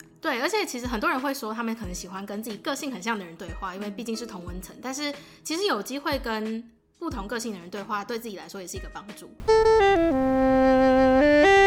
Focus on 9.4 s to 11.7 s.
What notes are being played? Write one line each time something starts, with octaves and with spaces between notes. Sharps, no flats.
A4
A4
G4
E4
C4
D4
G4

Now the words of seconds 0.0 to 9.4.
对，而且其实很多人会说，他们可能喜欢跟自己个性很像的人对话，因为毕竟是同温层。但是其实有机会跟不同个性的人对话，对自己来说也是一个帮助。